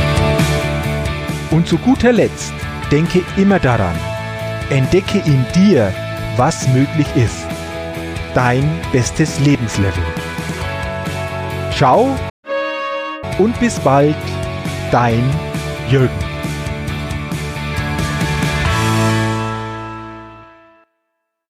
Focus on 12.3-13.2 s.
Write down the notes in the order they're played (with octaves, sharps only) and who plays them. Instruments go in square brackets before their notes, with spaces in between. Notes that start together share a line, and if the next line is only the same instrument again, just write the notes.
[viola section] D#4 C#5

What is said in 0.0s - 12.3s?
Und zu guter Letzt denke immer daran, entdecke in dir, was möglich ist. Dein bestes Lebenslevel. Ciao